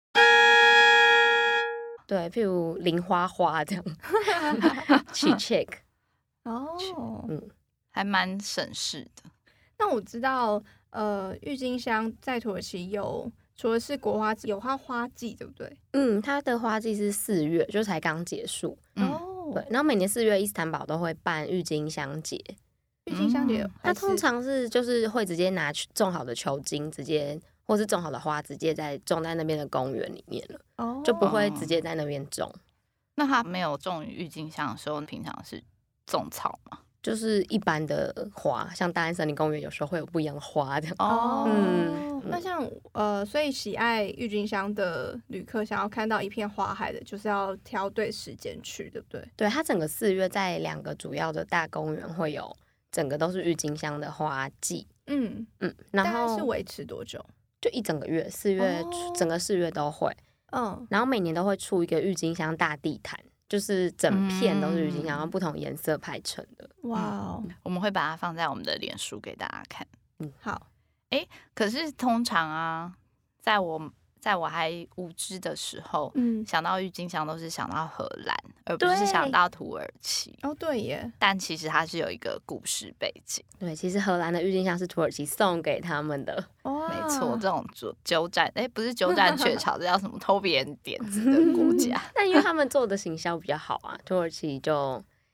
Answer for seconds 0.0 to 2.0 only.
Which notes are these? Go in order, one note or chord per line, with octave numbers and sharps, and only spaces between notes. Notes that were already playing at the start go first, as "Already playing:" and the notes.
A#4 G#5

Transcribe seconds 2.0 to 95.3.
对，譬如零花花这样。去 check 哦，嗯，还蛮省事的。那我知道，呃，郁金香在土耳其有，除了是国花，有它花季，对不对？嗯，它的花季是四月，就才刚结束。哦。对，然后每年四月伊斯坦堡都会办郁金香节。郁金香节，它通常是就是会直接拿种好的球茎，直接或是种好的花，直接在种在那边的公园里面了。哦，就不会直接在那边种。那他没有种郁金香的时候，平常是种草吗？就是一般的花，像大安森林公园有时候会有不一样的花这样。哦， 嗯，那像呃，所以喜爱郁金香的旅客想要看到一片花海的，就是要挑对时间去，对不对？对，它整个四月在两个主要的大公园会有整个都是郁金香的花季。嗯嗯，然后是维持多久？就一整个月，四月、哦、整个四月都会。嗯，然后每年都会出一个郁金香大地毯。就是整片都是郁金香，然后不同颜色排成的。哇哦！我们会把它放在我们的脸书给大家看。嗯，好。哎，可是通常啊，在我在我还无知的时候，嗯，想到郁金香都是想到荷兰，而不是想到土耳其。哦，对耶。但其实它是有一个故事背景。对，其实荷兰的郁金香是土耳其送给他们的。哦，没错，这种鸠鸠占，哎，不是鸠占鹊 巢，这叫什么？偷别人点子的国家。但因为他们做的行销比较好啊，土耳其就。